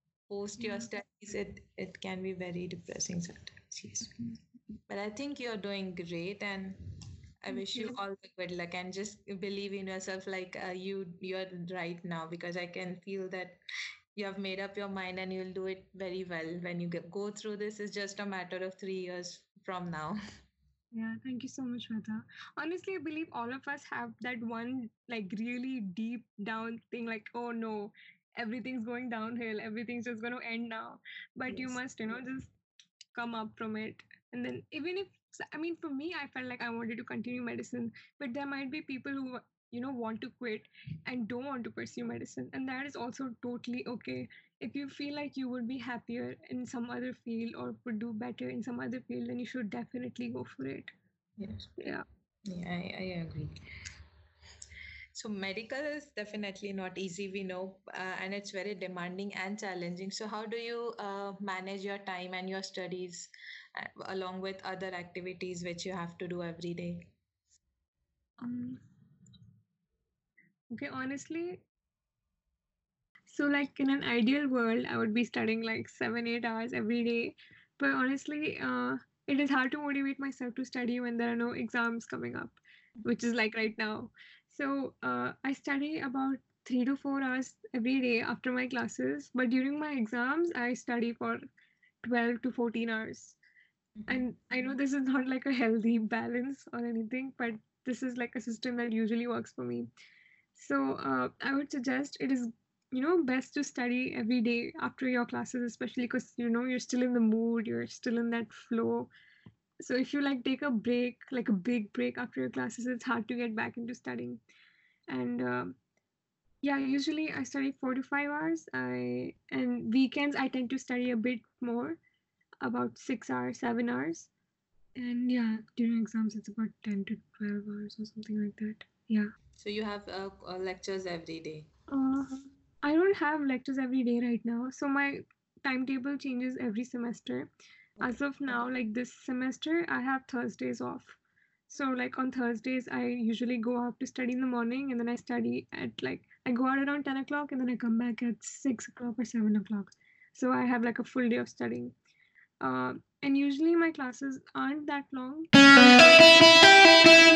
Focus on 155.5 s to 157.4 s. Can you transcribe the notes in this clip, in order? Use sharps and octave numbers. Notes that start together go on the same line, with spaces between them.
C#4
B3
E4
E4
E4
G4
E4
E4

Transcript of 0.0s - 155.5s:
post your Yeah. studies. It it can be very depressing sometimes. Yes, mm-hmm. but I think you're doing great, and I wish you all the good luck. And just believe in yourself, like uh, you you're right now, because I can feel that you have made up your mind and you'll do it very well when you get, go through this. It's just a matter of three years from now. Yeah, thank you so much, Shweta. Honestly, I believe all of us have that one like really deep down thing like, oh no, everything's going downhill, everything's just going to end now. But you must, you know, just come up from it. And then, even if, I mean, for me, I felt like I wanted to continue medicine, but there might be people who, you know, want to quit and don't want to pursue medicine. And that is also totally okay. If you feel like you would be happier in some other field or would do better in some other field, then you should definitely go for it. Yes. Yeah. Yeah, I, I agree. So medical is definitely not easy, we know, uh, and it's very demanding and challenging. So how do you uh, manage your time and your studies along with other activities which you have to do every day? Um, okay, honestly, so like in an ideal world, I would be studying like seven, eight hours every day. But honestly, uh, it is hard to motivate myself to study when there are no exams coming up, which is like right now. So uh, I study about three to four hours every day after my classes. But during my exams, I study for 12 to 14 hours. And I know this is not like a healthy balance or anything, but this is like a system that usually works for me. So uh, I would suggest it is, you know, best to study every day after your classes, especially because you know you're still in the mood, you're still in that flow. So if you like take a break, like a big break after your classes, it's hard to get back into studying. And um yeah, usually I study four to five hours. I and weekends I tend to study a bit more, about six hours, seven hours. And yeah, during exams it's about ten to twelve hours or something like that. Yeah. So you have uh, uh, lectures every day. Uh, I don't have lectures every day right now, so my timetable changes every semester. As of now, like this semester, I have Thursdays off. So like on Thursdays, I usually go out to study in the morning, and then I study at like I go out around ten o'clock, and then I come back at six o'clock or seven o'clock. So I have like a full day of studying. Uh, and usually my classes aren't that long.